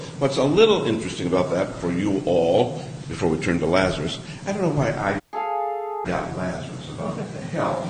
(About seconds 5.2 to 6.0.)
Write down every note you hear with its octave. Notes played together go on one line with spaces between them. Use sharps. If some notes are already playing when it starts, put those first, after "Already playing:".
G#4 A4 F5 G#5